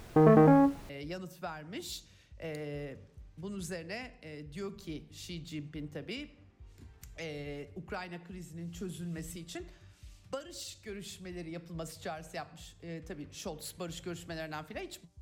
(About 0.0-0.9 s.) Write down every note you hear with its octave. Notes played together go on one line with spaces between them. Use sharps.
D#3
A3
D#3
C#4